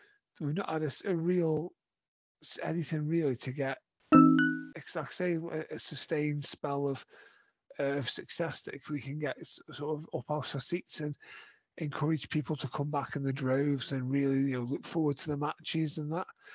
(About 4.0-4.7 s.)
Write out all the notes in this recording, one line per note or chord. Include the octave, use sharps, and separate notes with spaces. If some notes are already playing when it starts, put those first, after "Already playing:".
E3 C4 D#4 E6
F#6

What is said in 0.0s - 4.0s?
We've not had a, a real anything really to get